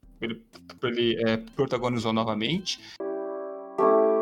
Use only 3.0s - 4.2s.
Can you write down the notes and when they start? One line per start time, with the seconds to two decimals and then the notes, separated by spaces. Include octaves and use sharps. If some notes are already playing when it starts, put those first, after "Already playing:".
Already playing: G3 C#4 E4 G4
3.78 A3 C#4 E4 G4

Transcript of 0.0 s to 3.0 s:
ele, ele é, protagonizou novamente.